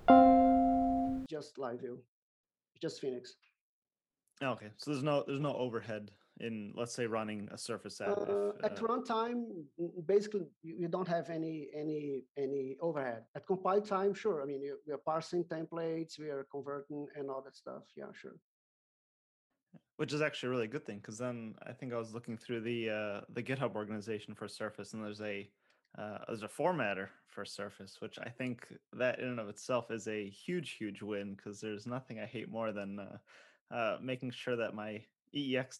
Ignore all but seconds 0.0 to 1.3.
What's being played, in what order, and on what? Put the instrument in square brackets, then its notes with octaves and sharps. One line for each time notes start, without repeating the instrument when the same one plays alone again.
[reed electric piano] C4 F5